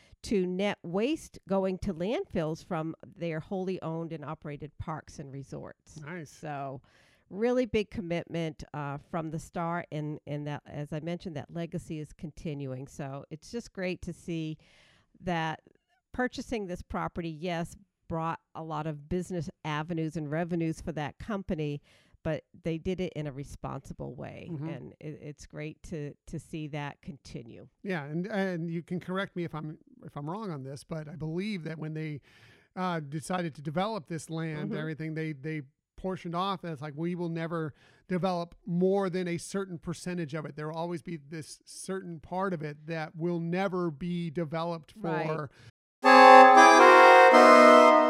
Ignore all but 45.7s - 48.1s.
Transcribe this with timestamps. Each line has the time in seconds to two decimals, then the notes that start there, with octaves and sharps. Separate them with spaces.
46.05 C4 G#4 C#5 A5
46.56 E4 G#4 G5 D6
46.79 F#4 A#4 C5
47.33 B3 D#4 E5 C6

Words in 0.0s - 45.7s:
to net waste going to landfills from their wholly owned and operated parks and resorts. Nice. So, really big commitment uh, from the start, and and that, as I mentioned, that legacy is continuing. So it's just great to see that purchasing this property, yes, brought a lot of business avenues and revenues for that company. But they did it in a responsible way, Mhm. and it, it's great to to see that continue. Yeah, and and you can correct me if I'm if I'm wrong on this, but I believe that when they uh, decided to develop this land, Mhm. everything they they portioned off. It's like we will never develop more than a certain percentage of it. There will always be this certain part of it that will never be developed for